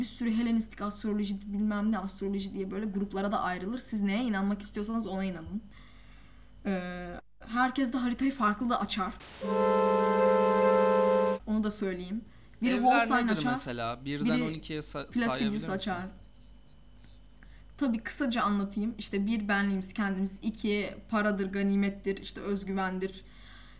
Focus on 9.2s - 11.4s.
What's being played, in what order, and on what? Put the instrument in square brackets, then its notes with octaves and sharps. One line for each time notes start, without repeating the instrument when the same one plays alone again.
[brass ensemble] G3 G#3 A4 C5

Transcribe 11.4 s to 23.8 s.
Onu da söyleyeyim. Biri Evler wall sign nedir açar. mesela? Birden biri 12'ye sa- sayabilir misin? açar. Tabii kısaca anlatayım. İşte bir benliğimiz kendimiz, iki paradır, ganimettir, işte özgüvendir.